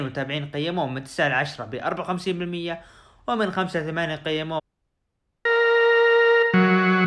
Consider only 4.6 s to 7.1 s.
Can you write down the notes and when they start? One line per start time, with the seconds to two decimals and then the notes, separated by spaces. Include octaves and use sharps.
5.45 A#4
6.54 F#3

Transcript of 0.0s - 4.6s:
المتابعين قيموه من تسعة لعشرة بأربعة وخمسين بالمية. ومن خمسة لثمانية قيموه